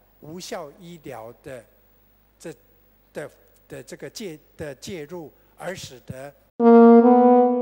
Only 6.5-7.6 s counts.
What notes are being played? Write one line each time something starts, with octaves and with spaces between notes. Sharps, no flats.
A#3
B3